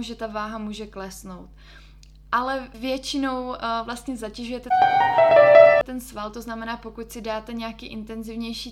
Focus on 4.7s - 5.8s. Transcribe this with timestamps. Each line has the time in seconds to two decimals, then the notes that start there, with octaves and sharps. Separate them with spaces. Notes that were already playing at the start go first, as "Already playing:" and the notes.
Already playing: F#5 G5
4.82 G5
5.00 A#5
5.18 E5
5.31 E5
5.36 D5
5.55 E5